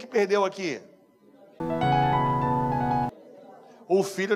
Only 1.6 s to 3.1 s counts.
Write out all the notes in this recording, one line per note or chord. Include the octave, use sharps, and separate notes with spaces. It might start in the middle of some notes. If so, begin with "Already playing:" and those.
Already playing: E3 B3 A5
E5
C#3 F#5
G#5
A5
B2 B5
B3 A5
B2 G#5
F#5
G#5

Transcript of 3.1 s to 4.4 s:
O filho